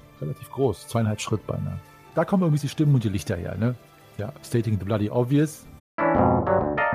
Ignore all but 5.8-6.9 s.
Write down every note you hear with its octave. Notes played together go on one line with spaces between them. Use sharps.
E3 C#4 D4 E4
F2 G#2 B2
G2 D3 F#3
D2
A4 D5 D#5 F5 A#5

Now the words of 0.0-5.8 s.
relativ groß, zweieinhalb Schritt beinahe. Da kommen irgendwie die Stimmen und die Lichter her, ne? Ja, stating the bloody obvious.